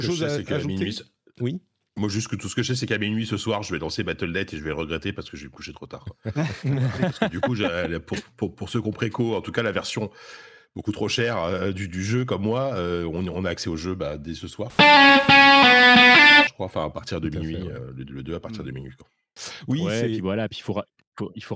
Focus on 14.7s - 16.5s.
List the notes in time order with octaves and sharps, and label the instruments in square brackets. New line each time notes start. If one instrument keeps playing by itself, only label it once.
[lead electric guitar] D4
C#4
C#4
B3
B3
E4
D4